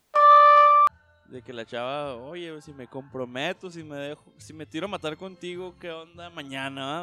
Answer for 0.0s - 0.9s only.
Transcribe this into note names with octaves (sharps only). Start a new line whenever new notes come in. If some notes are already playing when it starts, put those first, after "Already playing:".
D5 D6
D#6
D6
D6